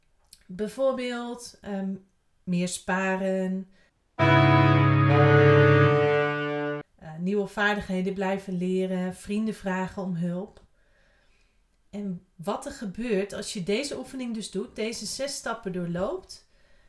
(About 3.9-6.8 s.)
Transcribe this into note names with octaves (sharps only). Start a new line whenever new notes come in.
G#2 C#3 B3 D#4 E4
D3